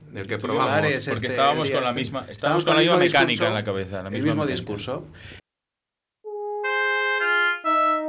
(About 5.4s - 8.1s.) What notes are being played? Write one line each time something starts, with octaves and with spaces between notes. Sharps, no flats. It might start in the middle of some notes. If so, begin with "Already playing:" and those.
G#4
C5
F4
D#4 E5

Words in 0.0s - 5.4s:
Del que probamos, porque este estábamos con la este?". misma- estábamos con la el misma mecánica en la cabeza, la el misma mismo mecánica. discurso.